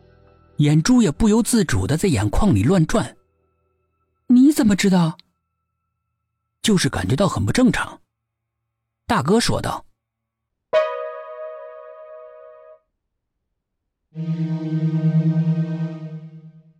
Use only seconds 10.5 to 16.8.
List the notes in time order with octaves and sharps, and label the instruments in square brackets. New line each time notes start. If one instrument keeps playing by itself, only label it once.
[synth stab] B4 C#5 D#5
[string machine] D#3 E3 D#4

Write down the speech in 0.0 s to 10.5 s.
眼珠也不由自主的在眼眶里乱转。你怎么知道？就是感觉到很不正常。大哥说道